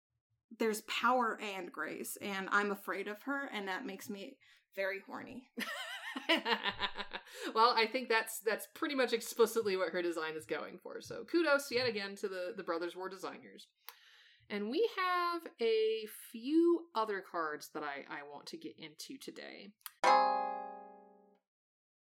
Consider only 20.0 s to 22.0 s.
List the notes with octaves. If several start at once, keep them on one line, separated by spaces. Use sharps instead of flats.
G3 A3 C4 G#4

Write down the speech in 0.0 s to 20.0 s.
there's power and grace, and I'm afraid of her, and that makes me very horny. well, I think that's that's pretty much explicitly what her design is going for. So kudos yet again to the the Brothers War designers. And we have a few other cards that I, I want to get into today.